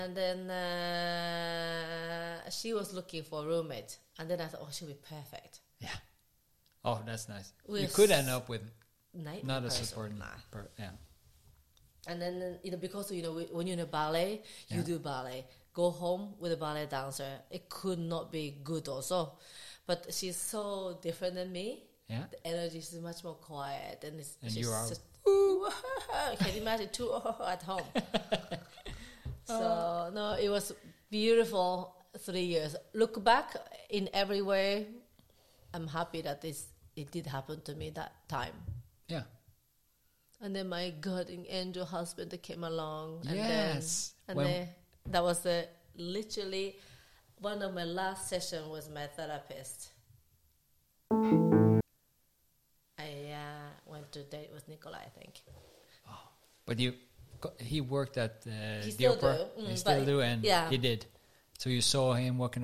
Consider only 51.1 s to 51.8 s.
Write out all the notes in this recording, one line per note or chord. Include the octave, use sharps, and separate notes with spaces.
A3
E3
A2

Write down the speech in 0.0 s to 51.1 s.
And then uh, she was looking for a roommate, and then I thought, oh, she'll be perfect. yeah. Oh, that's nice. With you could end up with Night not a support. Nah. Per, yeah, And then you know because you know when you're in a ballet, you Yeah. do ballet. Go home with a ballet dancer. It could not be good also, but she's so different than me. Yeah. the energy is much more quiet, and it's And she's you are- ooh, can you imagine two at home? so no, it was beautiful three years. Look back in every way, I'm happy that this it did happen to me that time. yeah. And then my guardian angel husband that came along. And Yes. Then, and When- then that was the, literally one of my last session was my therapist.